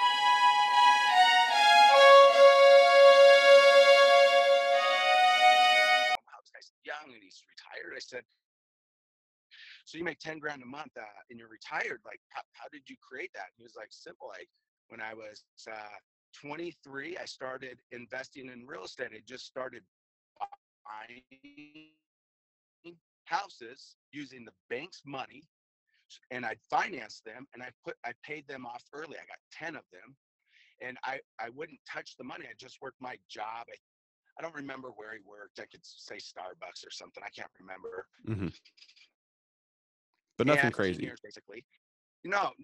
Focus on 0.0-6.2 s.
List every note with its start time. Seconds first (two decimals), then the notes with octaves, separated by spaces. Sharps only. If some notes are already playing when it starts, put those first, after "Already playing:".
Already playing: G#5 B5
0.71 G#5 B5
1.12 F#5 A#5
1.52 F5 G#5
1.93 C#5 F5
2.33 C#5 F5
4.76 D#5 F#5